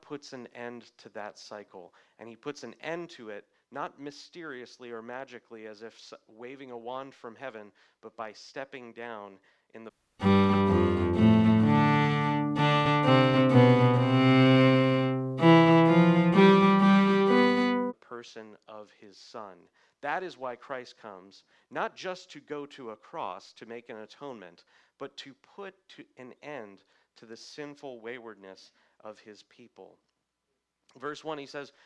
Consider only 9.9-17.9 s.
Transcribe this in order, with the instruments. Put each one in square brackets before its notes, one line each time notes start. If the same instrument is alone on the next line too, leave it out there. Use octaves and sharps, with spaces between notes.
[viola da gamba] G2 G3
F2 F3
A2 A3
D3 D4
D3 D4
C3 C4
B2 B3
C3 C4
E3 E4
F3 F4
G3 G4
G3 G4
B3 B4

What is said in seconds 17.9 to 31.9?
person of his Son. That is why Christ comes, not just to go to a cross to make an atonement, but to put to an end to the sinful waywardness of his people. Verse 1, he says,